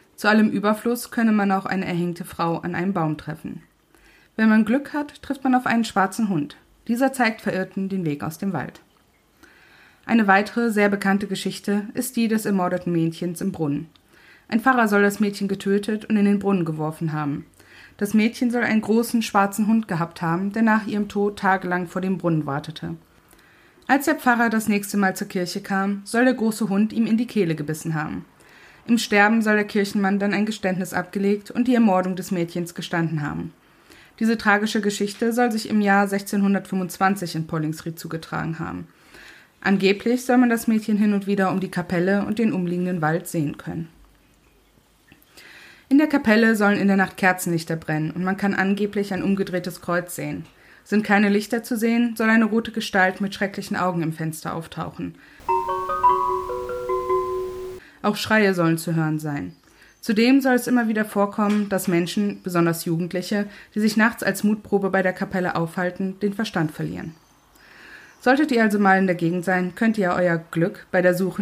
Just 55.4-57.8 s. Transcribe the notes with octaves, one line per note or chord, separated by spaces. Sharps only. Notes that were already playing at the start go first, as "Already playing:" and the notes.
F#4 A#5
C#5 C#6
C#5 D#6
B5
F#4 C#6
F#4
B4
B4
F#4
F#4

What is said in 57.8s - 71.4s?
Auch Schreie sollen zu hören sein. Zudem soll es immer wieder vorkommen, dass Menschen, besonders Jugendliche, die sich nachts als Mutprobe bei der Kapelle aufhalten, den Verstand verlieren. Solltet ihr also mal in der Gegend sein, könnt ihr euer Glück bei der Suche